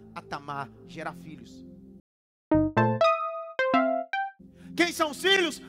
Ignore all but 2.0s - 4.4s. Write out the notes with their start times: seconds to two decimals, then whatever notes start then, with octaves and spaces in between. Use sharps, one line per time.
2.51 G1 D#4
2.77 A#2 A3 C5 A5
3.01 E5 D#6
3.59 C5
3.74 C4 E5 F5
4.13 G5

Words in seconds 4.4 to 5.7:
Quem são os filhos?